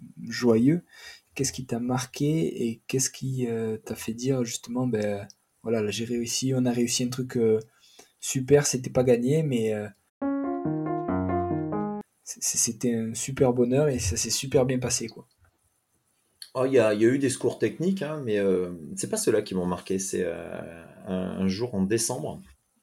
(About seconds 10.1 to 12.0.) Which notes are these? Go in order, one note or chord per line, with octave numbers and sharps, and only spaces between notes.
C#4
F4
D#3
F4
F#2
F4
D#3
G#3